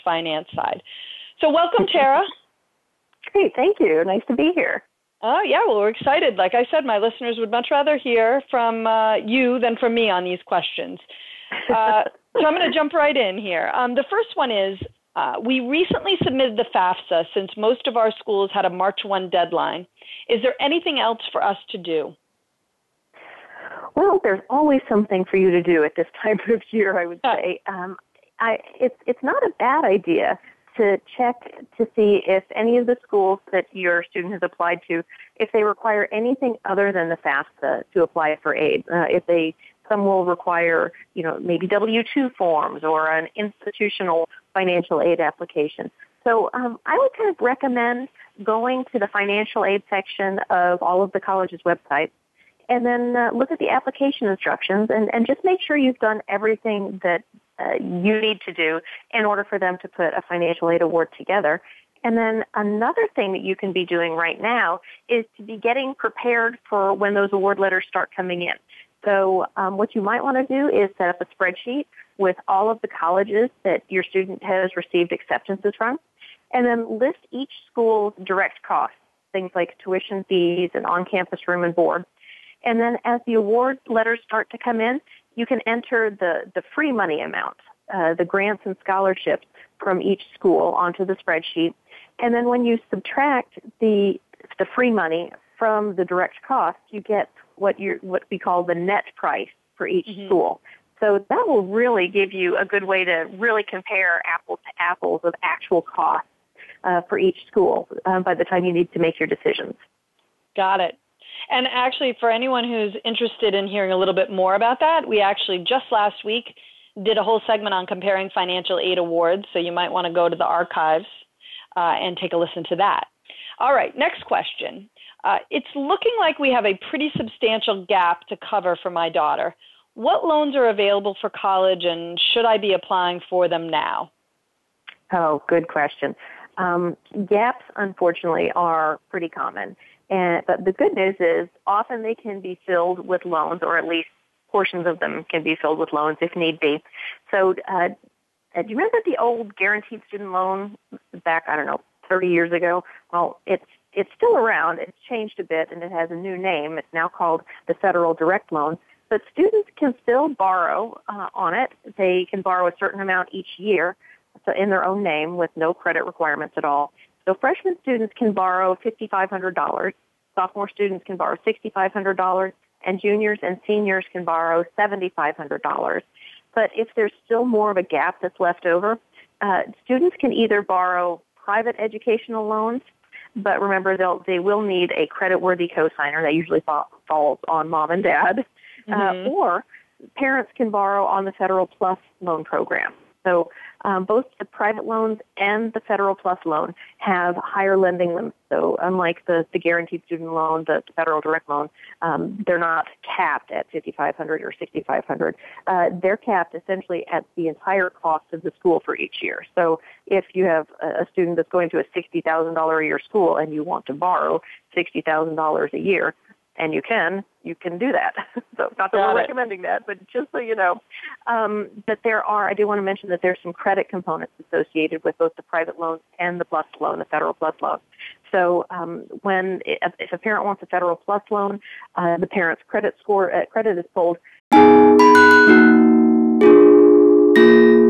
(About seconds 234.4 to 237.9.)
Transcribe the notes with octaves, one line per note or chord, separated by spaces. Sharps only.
B3 D#4 G#4 G#5
B5
F#6
F#6
A#3 D#4 F#4
D4 F4 G#4
A#3 F4 G#4 A#6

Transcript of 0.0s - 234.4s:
finance side. So, welcome, Tara. Great, thank you. Nice to be here. Oh, yeah, well, we're excited. Like I said, my listeners would much rather hear from uh, you than from me on these questions. Uh, so I'm going to jump right in here. Um, the first one is uh, we recently submitted the FAFSA since most of our schools had a March 1 deadline. Is there anything else for us to do? Well, there's always something for you to do at this time of year, I would say. Um, I, it's, it's not a bad idea to check to see if any of the schools that your student has applied to, if they require anything other than the FAFSA to apply for aid. Uh, if they, some will require, you know, maybe W-2 forms or an institutional financial aid application. So um, I would kind of recommend going to the financial aid section of all of the college's websites and then uh, look at the application instructions and, and just make sure you've done everything that uh, you need to do in order for them to put a financial aid award together. And then another thing that you can be doing right now is to be getting prepared for when those award letters start coming in. So um, what you might want to do is set up a spreadsheet with all of the colleges that your student has received acceptances from, and then list each school's direct costs, things like tuition fees and on-campus room and board. And then as the award letters start to come in, you can enter the, the free money amount, uh, the grants and scholarships from each school onto the spreadsheet. And then when you subtract the, the free money from the direct cost, you get what you what we call the net price for each mm-hmm. school. So that will really give you a good way to really compare apples to apples of actual costs uh, for each school um, by the time you need to make your decisions. Got it. And actually, for anyone who's interested in hearing a little bit more about that, we actually just last week did a whole segment on comparing financial aid awards, so you might want to go to the archives uh, and take a listen to that. All right, next question. Uh, it's looking like we have a pretty substantial gap to cover for my daughter. What loans are available for college, and should I be applying for them now? Oh, good question. Um, gaps, unfortunately, are pretty common. And, but the good news is often they can be filled with loans, or at least portions of them can be filled with loans if need be. So, uh, uh do you remember the old guaranteed student loan back, I don't know, 30 years ago? Well, it's it's still around. It's changed a bit and it has a new name. It's now called the Federal Direct Loan. But students can still borrow uh, on it. They can borrow a certain amount each year so in their own name with no credit requirements at all. So freshman students can borrow $5,500. Sophomore students can borrow $6,500 and juniors and seniors can borrow $7,500. But if there's still more of a gap that's left over, uh, students can either borrow private educational loans, but remember they'll, they will need a credit-worthy cosigner. That usually falls on mom and dad. Uh, mm-hmm. Uh, or parents can borrow on the Federal Plus loan program. So um, both the private loans and the federal plus loan have higher lending limits. So unlike the, the guaranteed student loan, the federal direct loan, um, they're not capped at 5500 or 6500 uh, They're capped essentially at the entire cost of the school for each year. So if you have a student that's going to a $60,000 a year school and you want to borrow $60,000 a year, and you can, you can do that. so not that Got we're it. recommending that, but just so you know, um, that there are, I do want to mention that there's some credit components associated with both the private loans and the plus loan, the federal plus loan. So um, when if a parent wants a federal plus loan, uh, the parent's credit score uh, credit is pulled